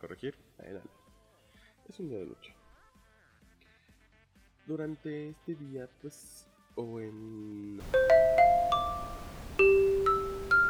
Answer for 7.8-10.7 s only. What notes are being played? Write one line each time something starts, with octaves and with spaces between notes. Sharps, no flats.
C5
E5
F5
D6
G4
E6
F6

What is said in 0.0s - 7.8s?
corregir, adelante. Es un día de lucha. Durante este día, pues, o en